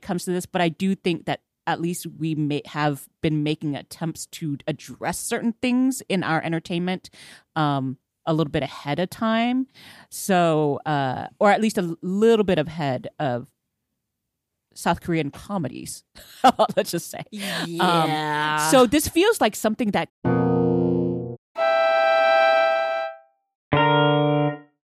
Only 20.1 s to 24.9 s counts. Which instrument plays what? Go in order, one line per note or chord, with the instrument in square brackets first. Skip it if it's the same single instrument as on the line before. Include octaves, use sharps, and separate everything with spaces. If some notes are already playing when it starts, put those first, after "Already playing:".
[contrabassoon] F2 [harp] B2 A#3 F4
[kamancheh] E5 G5
[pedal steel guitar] D3 A#4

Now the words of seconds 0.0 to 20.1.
comes to this, but I do think that at least we may have been making attempts to address certain things in our entertainment um, a little bit ahead of time. So, uh, or at least a little bit ahead of South Korean comedies. Let's just say. Yeah. So this feels like something that